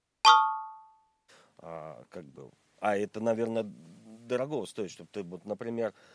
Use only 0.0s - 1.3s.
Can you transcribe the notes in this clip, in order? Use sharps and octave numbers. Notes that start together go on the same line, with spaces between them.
A5 C#6 D#6 F6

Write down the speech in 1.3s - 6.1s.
А, как бы, а это, наверное, дорого стоит, чтобы ты, вот, например,